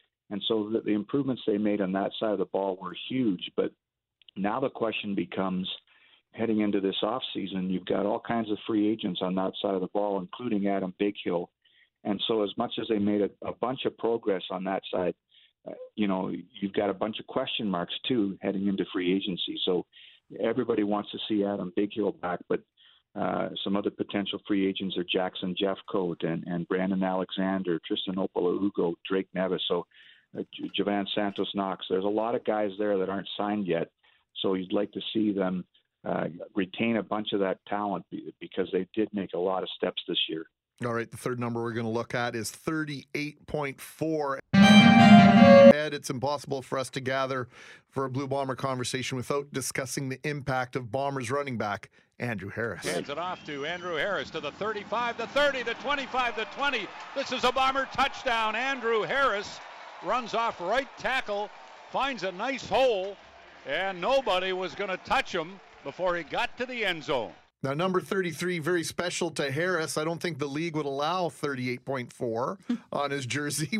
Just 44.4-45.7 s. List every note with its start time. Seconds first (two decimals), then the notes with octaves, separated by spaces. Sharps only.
44.54 G3
44.63 G#3 G5
44.81 A#3
44.99 G#3 F5
45.18 G3
45.37 A#3 C#5